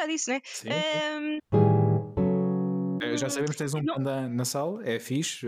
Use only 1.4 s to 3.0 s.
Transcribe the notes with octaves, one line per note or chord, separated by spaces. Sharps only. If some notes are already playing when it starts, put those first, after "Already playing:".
A2 D#3 E3 G3 G#4
C#3 F#3 B3 C#4 A4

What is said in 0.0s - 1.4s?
já disso, né? Sim. Ahm,